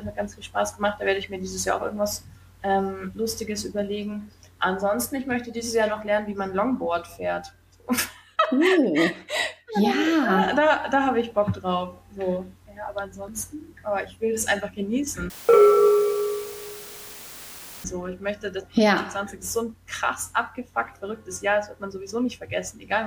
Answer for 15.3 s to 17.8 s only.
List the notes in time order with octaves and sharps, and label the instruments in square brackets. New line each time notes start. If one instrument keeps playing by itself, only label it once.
[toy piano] G#4 A#4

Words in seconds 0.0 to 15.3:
Hat ganz viel Spaß gemacht. Da werde ich mir dieses Jahr auch irgendwas ähm, Lustiges überlegen. Ansonsten, ich möchte dieses Jahr noch lernen, wie man Longboard fährt. Uh, ja. Da, da habe ich Bock drauf. So. Ja, aber ansonsten, aber ich will das einfach genießen.